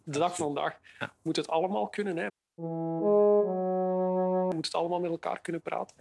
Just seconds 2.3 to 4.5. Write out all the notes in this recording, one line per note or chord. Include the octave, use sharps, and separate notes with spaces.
E3
G#3
F#3